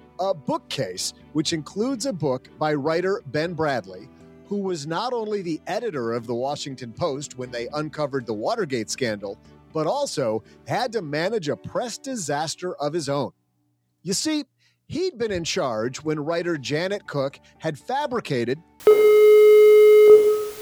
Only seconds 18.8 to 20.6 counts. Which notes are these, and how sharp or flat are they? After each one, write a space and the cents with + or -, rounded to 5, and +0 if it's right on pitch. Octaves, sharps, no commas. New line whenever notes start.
G#4 +35